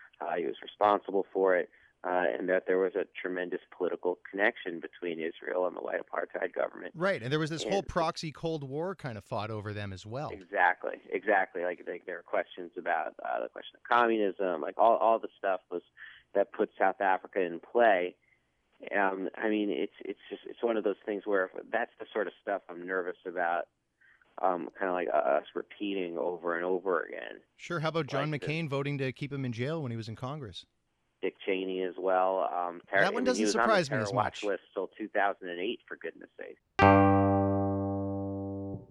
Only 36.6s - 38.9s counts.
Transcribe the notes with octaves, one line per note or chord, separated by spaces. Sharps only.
G2 G4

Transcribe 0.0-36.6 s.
uh, he was responsible for it, uh, and that there was a tremendous political connection between Israel and the white apartheid government. Right, and there was this and, whole proxy Cold War kind of fought over them as well. Exactly, exactly. Like, like there were questions about uh, the question of communism, like all all the stuff was that put South Africa in play. Um, I mean, it's it's just it's one of those things where that's the sort of stuff I'm nervous about um, kind of like us repeating over and over again. Sure. How about John like McCain the, voting to keep him in jail when he was in Congress? Dick Cheney as well. Um, that one doesn't I mean, surprise me as much. Watch List till 2008, for goodness sake.